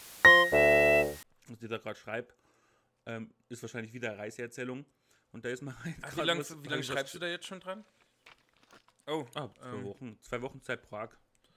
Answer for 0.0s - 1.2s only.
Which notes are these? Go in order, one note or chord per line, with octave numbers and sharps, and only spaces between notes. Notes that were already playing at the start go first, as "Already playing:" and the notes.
F3 C6 A#6
D2 E5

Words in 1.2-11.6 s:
was ich da gerade schreibe, ähm, ist wahrscheinlich wieder eine Reiseerzählung. Und da ist mal halt Ach, wie lange lang schreibst du da jetzt schon dran? Oh, Ah, zwei ähm, Wochen, zwei Wochen Zeit Prag.